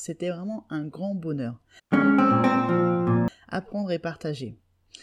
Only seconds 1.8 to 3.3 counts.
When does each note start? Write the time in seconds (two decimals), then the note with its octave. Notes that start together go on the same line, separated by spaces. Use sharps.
1.93 G#3 C#4
2.18 C4
2.30 A#2
2.44 C4
2.69 F3
3.07 A#2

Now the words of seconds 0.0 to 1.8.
C'était vraiment un grand bonheur.